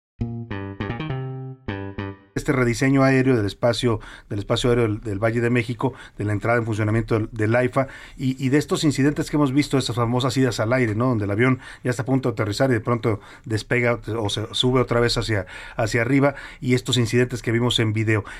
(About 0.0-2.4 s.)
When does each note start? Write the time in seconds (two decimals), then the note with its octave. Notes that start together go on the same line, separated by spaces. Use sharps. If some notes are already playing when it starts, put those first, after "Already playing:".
0.21 A#2
0.51 G2
0.80 G2
0.89 A#2
1.00 D#3
1.10 C3
1.68 G2
1.98 G2